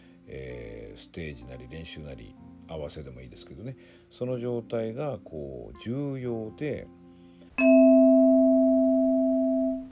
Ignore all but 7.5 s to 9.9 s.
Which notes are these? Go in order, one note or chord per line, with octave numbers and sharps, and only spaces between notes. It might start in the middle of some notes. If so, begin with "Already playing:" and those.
C4 E5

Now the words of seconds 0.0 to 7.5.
えー、ステージなり練習なり合わせでもいいですけどねその状態がこう重要で